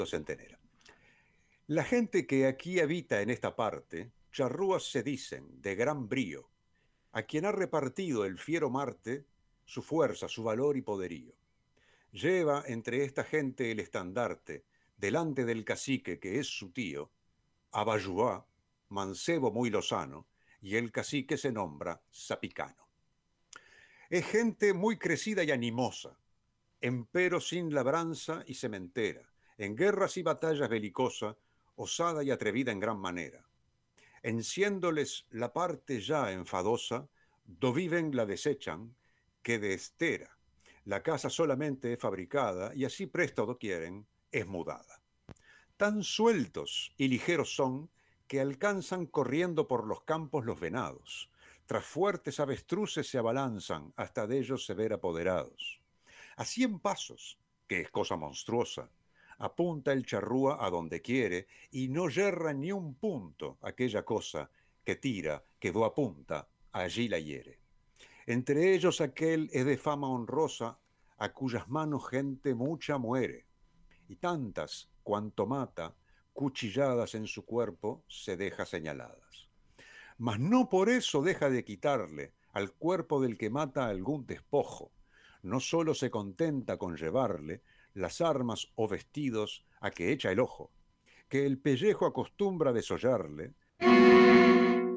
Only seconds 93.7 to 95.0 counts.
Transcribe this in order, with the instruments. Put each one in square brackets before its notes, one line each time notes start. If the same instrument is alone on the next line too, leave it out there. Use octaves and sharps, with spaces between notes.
[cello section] F#3 G#3 A#3 B3 F4 F#4